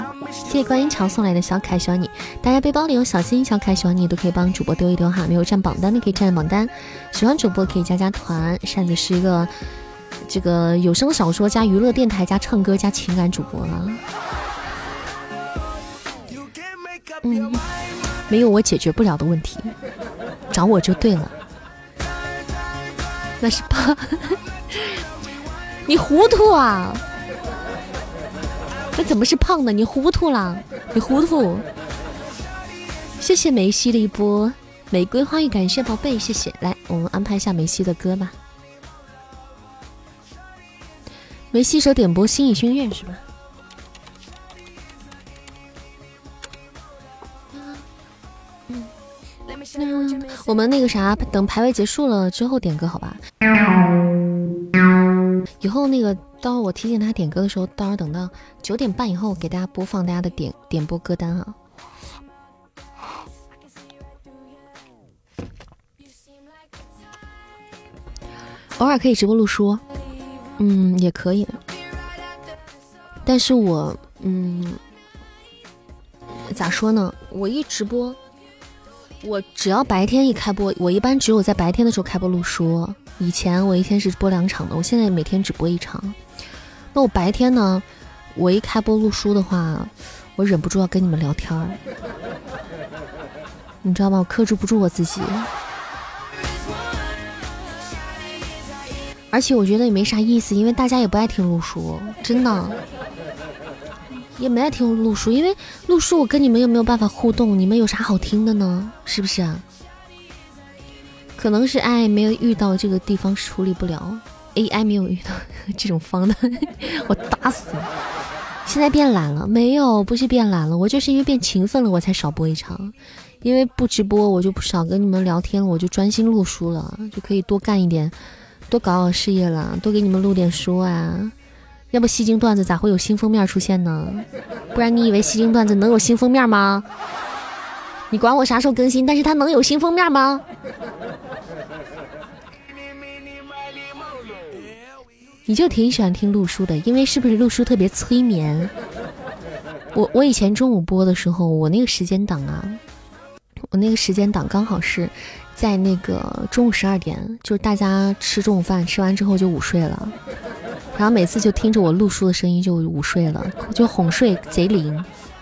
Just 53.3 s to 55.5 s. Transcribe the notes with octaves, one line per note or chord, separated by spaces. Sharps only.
A3
G#3
F#3
F3
F#3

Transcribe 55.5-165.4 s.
以后那个到时我提醒他点歌的时候，到时候等到九点半以后给大家播放大家的点点播歌单啊。偶尔可以直播录书，嗯，也可以。但是我，嗯，咋说呢？我一直播。我只要白天一开播，我一般只有在白天的时候开播录书。以前我一天是播两场的，我现在每天只播一场。那我白天呢，我一开播录书的话，我忍不住要跟你们聊天儿，你知道吗？我克制不住我自己，而且我觉得也没啥意思，因为大家也不爱听录书，真的。也没爱听录书，因为录书我跟你们又没有办法互动，你们有啥好听的呢？是不是？可能是爱没有遇到这个地方处理不了，AI 没有遇到 这种方的，我打死你！现在变懒了？没有，不是变懒了，我就是因为变勤奋了，我才少播一场。因为不直播，我就不少跟你们聊天了，我就专心录书了，就可以多干一点，多搞搞事业了，多给你们录点书啊。要不戏精段子咋会有新封面出现呢？不然你以为戏精段子能有新封面吗？你管我啥时候更新，但是它能有新封面吗？你就挺喜欢听录书的，因为是不是录书特别催眠？我我以前中午播的时候，我那个时间档啊，我那个时间档刚好是在那个中午十二点，就是大家吃中午饭，吃完之后就午睡了。然后每次就听着我录书的声音就午睡了，就哄睡贼灵，